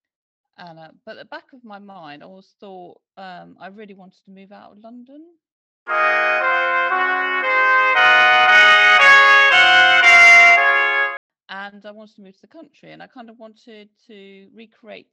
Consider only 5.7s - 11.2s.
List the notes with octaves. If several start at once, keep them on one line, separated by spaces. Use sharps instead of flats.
A#3 F4 G#4 D#5 F#5
C4 F4 C5 F#5
G#3 C#4 F#4
D#4 G#4 C5
F4 A#4 D#5 F#5
D#4 G#4 D#5 F#5
D#4 G#4 C#5
C4 F4 C5 F#5
C4 F#4 A#4 F5
F4 G#4 C#5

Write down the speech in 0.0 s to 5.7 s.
And uh, but at the back of my mind, I always thought um, I really wanted to move out of London,